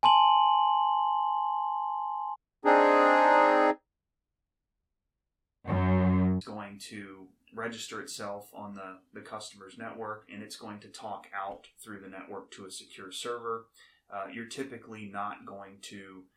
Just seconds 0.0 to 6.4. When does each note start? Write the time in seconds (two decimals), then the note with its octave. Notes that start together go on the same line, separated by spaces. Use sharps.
0.03 G#5 A5 C6 F#7
2.65 C4 D4 D#4 G#4
5.68 F#2